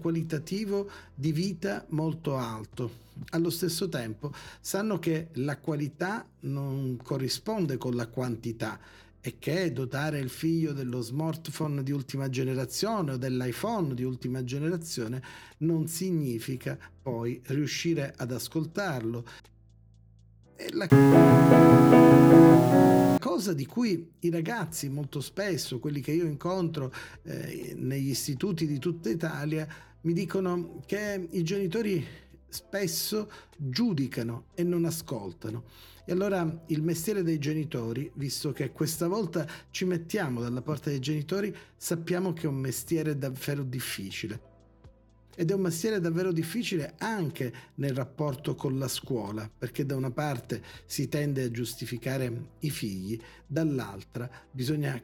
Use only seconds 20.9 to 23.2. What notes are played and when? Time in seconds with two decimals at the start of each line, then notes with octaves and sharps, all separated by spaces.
20.91 C#3
21.12 E3 B3 E4
21.31 C#3
21.51 E3 B3 E4
21.71 C#3
21.91 E3 B3 E4
22.11 C#3
22.30 E3 B3 E4
22.51 B2
22.71 F#3 C#4 F#4
22.90 B2